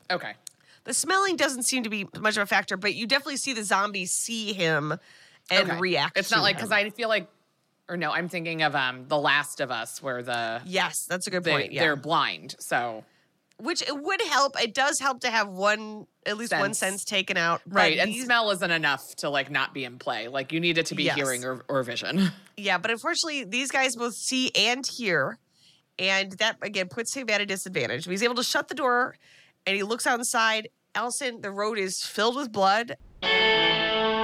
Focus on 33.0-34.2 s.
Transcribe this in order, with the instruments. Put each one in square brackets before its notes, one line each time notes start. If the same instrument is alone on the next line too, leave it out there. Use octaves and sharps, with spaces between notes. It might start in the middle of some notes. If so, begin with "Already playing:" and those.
[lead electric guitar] F#3 [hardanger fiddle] A4
[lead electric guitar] A3
E3
A3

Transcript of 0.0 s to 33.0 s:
Okay. The smelling doesn't seem to be much of a factor, but you definitely see the zombies see him and okay. react. It's not like because I feel like, or no, I'm thinking of um The Last of Us, where the Yes, that's a good they, point. Yeah. they're blind. So Which it would help. It does help to have one, at least one Sense. sense taken out. right, and these- smell isn't enough to like not be in play. Like you need it to be Yes. hearing or, or vision. Yeah, but unfortunately, these guys both see and hear, and that again puts him at a disadvantage. He's able to shut the door, and he looks outside. Alison, the road is filled with blood.